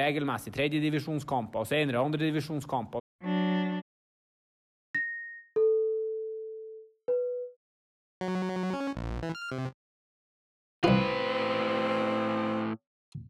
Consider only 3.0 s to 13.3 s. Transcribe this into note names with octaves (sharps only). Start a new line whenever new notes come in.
F#3 D4
A#6
A4
B4
F#3
C#4
A#1
E3
F6
C3
C2 A2 C4 F4 B4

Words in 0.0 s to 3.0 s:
regelmessig tredjedivisjonskamper og senere andredivisjonskamper.